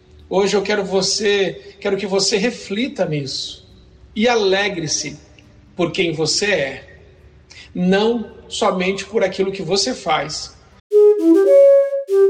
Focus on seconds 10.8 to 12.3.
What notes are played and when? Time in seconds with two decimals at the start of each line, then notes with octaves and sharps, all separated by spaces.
10.92 G#4
11.19 E4
11.34 G4
11.46 C#5
12.10 G4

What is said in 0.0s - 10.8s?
Hoje eu quero você, quero que você reflita nisso e alegre-se por quem você é, não somente por aquilo que você faz,